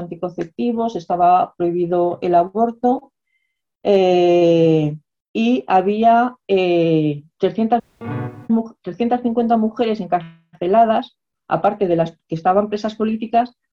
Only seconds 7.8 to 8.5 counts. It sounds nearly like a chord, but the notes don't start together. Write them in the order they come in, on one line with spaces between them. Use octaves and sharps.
A#3 G#2 D3 B2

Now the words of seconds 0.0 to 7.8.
anticonceptivos, estaba prohibido el aborto eh, y había 300,